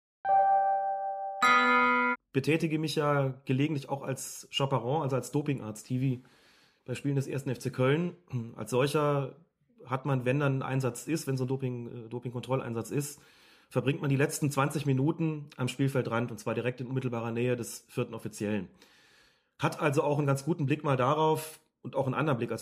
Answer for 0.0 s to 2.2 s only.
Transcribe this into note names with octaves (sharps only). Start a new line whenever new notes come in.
D5 G5
B3 D#6 F6 C7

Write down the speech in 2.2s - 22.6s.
betätige mich ja gelegentlich auch als Chaperon, also als Dopingarzt TV bei Spielen des ersten FC Köln. Als solcher hat man, wenn dann ein Einsatz ist, wenn so ein Doping, äh, Dopingkontrolleinsatz ist, verbringt man die letzten 20 Minuten am Spielfeldrand und zwar direkt in unmittelbarer Nähe des vierten Offiziellen. Hat also auch einen ganz guten Blick mal darauf und auch einen anderen Blick als